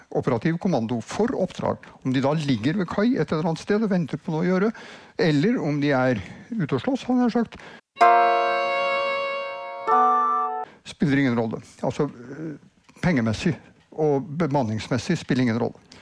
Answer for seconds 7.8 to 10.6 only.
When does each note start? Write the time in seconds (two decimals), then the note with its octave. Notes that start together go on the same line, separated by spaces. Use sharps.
8.01 A#3 F4 C5 C#5 E5
9.87 B3 A4 D6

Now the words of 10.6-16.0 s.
spiller ingen rolle. Altså eh, pengemessig og bemanningsmessig spiller ingen rolle.